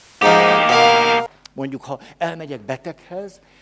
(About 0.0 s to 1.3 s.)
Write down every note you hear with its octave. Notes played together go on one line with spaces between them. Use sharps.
G#2 F3 A#3 D#4 G4
B2 A#4 F5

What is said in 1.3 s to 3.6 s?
mondjuk, ha elmegyek beteghez,